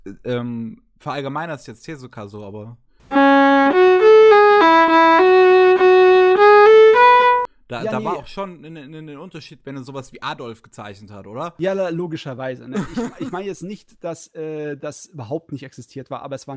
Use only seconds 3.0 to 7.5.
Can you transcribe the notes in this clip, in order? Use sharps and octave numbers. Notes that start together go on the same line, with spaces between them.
C#4
F#4
A4
G#4
E4
E4
F#4
F#4
G#4
A4
B4